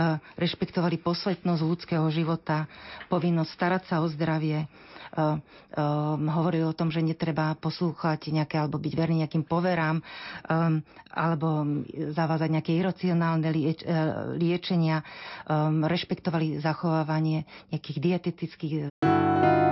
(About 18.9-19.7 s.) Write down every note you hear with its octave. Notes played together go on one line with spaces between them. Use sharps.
G2 D3 E4 F#4
F#4
D3 D#4 F4